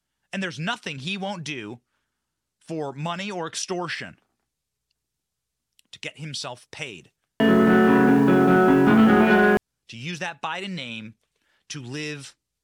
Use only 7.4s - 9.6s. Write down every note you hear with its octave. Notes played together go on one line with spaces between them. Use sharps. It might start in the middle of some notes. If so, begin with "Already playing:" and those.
Already playing: C#3 A3
F#3
F#3
C#3
C#3
F#3
F#3
C#3
A2 G#3
A3
F#3 G#3
A3
F#3 G#3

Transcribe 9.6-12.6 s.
to use that Biden name to live